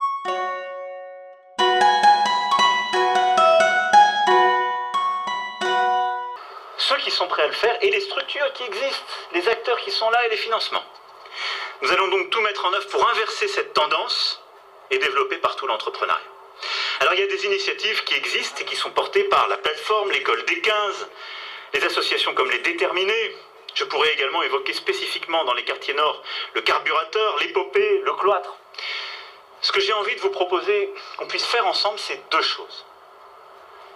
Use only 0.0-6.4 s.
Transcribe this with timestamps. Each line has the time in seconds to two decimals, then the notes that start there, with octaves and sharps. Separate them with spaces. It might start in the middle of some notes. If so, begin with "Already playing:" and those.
Already playing: C#6
0.25 F#4 C#5
1.58 F#4 B4 B5
1.81 G#5
2.03 G#5
2.25 B5
2.51 C#6
2.59 B5
2.93 F#4 B4 G#5
3.15 F#5
3.37 E5
3.60 F#5
3.93 G#5
4.27 F#4 B4 B5
4.94 C#6
5.27 B5
5.61 F#4 B4 F#5